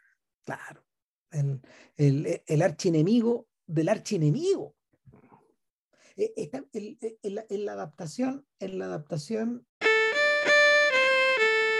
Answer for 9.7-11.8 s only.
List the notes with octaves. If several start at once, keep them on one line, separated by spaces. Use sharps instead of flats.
A4
D5
D5
C5
A4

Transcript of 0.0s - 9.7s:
Claro. El, el, el archienemigo del archienemigo. E, en, la adaptación, en la adaptación,